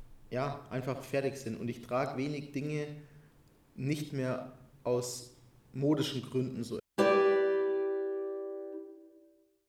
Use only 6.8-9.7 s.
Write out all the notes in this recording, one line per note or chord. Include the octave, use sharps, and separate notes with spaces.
E4 G4 B4 D5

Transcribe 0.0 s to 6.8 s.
ja, einfach fertig sind. Und ich trage wenig Dinge nicht mehr aus modischen Gründen so.